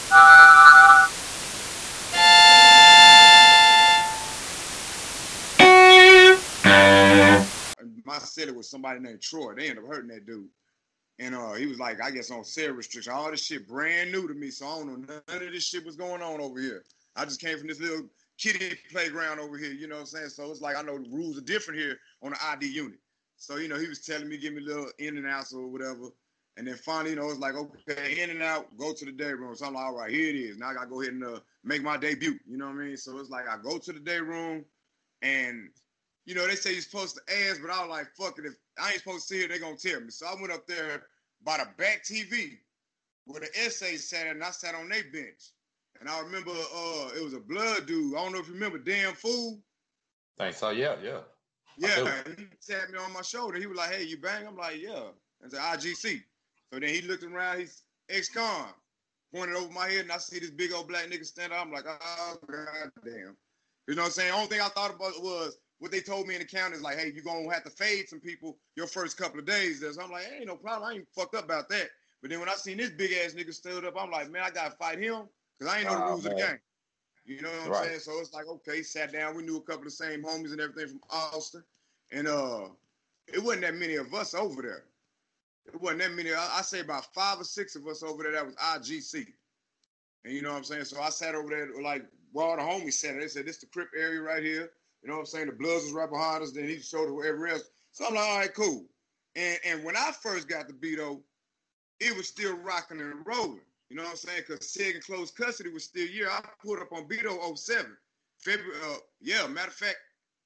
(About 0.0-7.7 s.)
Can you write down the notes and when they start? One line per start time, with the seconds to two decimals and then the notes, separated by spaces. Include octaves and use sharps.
0.12 G5 D6 E6 F#6
2.18 F5 A5
5.61 F#4
6.66 G2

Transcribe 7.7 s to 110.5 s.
And my cellar was somebody named Troy. They ended up hurting that dude. And uh, he was like, I guess on sale restriction. All this shit brand new to me, so I don't know none of this shit was going on over here. I just came from this little kiddie playground over here, you know what I'm saying? So it's like I know the rules are different here on the ID unit. So, you know, he was telling me, give me little in and outs or whatever. And then finally, you know, it's like, okay, in and out, go to the day room. So I'm like, all right, here it is. Now I gotta go ahead and uh, make my debut. You know what I mean? So it's like I go to the day room, and you know, they say you're supposed to ask, but I was like, fuck it. If I ain't supposed to see it, they're gonna tell me. So I went up there by the back TV where the essay sat and I sat on their bench. And I remember uh it was a blood dude. I don't know if you remember Damn Fool. Thanks. So yeah, yeah. Yeah, he tapped me on my shoulder. He was like, "Hey, you bang?" I'm like, "Yeah." And said, "IGC." So then he looked around. He's ex-con, pointed over my head, and I see this big old black nigga stand up. I'm like, "Oh god damn!" You know what I'm saying? Only thing I thought about was what they told me in the county is like, "Hey, you're gonna have to fade some people your first couple of days." There, so I'm like, "Ain't no problem. I ain't fucked up about that." But then when I seen this big ass nigga stood up, I'm like, "Man, I gotta fight him because I ain't know the rules of the game." You know what I'm right. saying? So it's like, okay, sat down. We knew a couple of the same homies and everything from Austin. And uh it wasn't that many of us over there. It wasn't that many. I, I say about five or six of us over there that was IGC. And you know what I'm saying? So I sat over there like where all the homies sat. They said, this the Crip area right here. You know what I'm saying? The Bloods was right behind us. Then he showed whoever else. So I'm like, all right, cool. And and when I first got the Beto, it was still rocking and rolling. You know what I'm saying? Because Sig and close custody was still here. I pulled up on Beto 07. February, uh, yeah, matter of fact,